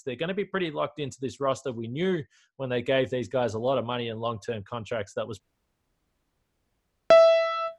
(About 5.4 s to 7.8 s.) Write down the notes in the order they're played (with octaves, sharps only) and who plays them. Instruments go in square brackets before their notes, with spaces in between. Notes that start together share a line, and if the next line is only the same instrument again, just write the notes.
[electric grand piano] E5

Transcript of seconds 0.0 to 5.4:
They're going to be pretty locked into this roster. We knew when they gave these guys a lot of money and long term contracts that was